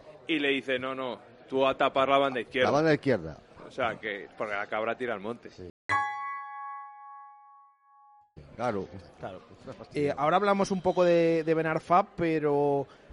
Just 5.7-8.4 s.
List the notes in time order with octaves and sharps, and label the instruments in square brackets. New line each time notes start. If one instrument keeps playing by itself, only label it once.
[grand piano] G#5 C#6 G#6 B6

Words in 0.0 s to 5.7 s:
y le dice: No, no, tú a tapar la banda izquierda. La banda izquierda. O sea, que porque la cabra tira al monte.